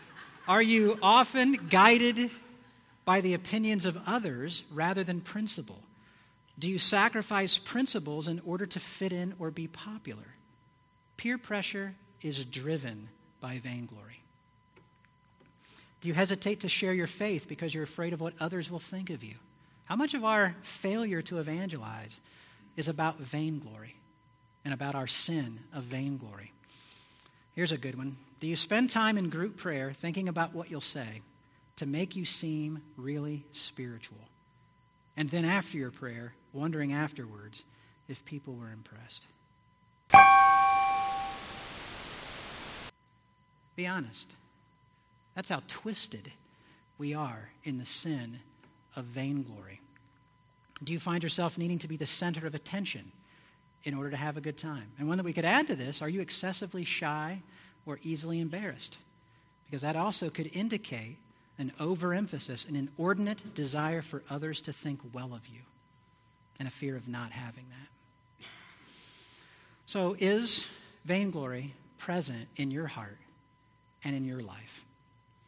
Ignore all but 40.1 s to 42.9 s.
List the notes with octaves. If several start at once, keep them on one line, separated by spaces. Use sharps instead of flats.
G5 C#6 G6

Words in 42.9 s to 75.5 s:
Be honest. That's how twisted we are in the sin of vainglory. Do you find yourself needing to be the center of attention in order to have a good time? And one that we could add to this are you excessively shy or easily embarrassed? Because that also could indicate an overemphasis, an inordinate desire for others to think well of you, and a fear of not having that. So, is vainglory present in your heart and in your life?